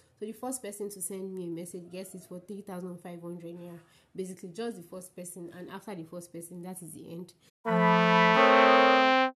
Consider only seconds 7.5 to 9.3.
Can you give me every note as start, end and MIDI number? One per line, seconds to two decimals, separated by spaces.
7.67 8.33 53
7.67 9.09 57
7.67 8.33 83
8.37 9.26 60
8.37 8.97 70
8.37 8.97 73
8.37 8.97 87